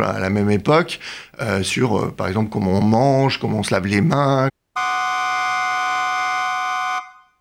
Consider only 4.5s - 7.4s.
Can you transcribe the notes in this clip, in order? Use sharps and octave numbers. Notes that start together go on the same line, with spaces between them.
F#5 C6 D6 D#6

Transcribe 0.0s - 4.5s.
mmh. à la même époque, euh, sur par exemple comment on mange, comment on se lave les mains,